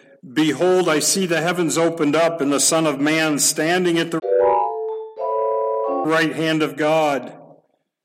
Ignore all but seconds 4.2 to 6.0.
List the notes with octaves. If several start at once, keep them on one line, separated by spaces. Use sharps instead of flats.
F#4 G4 A#4 B4 D5 F5
F5 G#5 A#5 B5
A4
A5
A4 C5 C#5 E5 F5 B5
C#4 F4 C5 E5 G5 C#6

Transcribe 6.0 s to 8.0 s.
right hand of God.